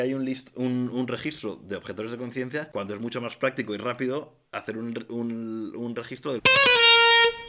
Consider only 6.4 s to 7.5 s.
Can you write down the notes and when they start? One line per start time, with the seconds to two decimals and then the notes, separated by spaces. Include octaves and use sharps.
6.46 C5
6.56 C#5
6.66 B4
6.76 A#4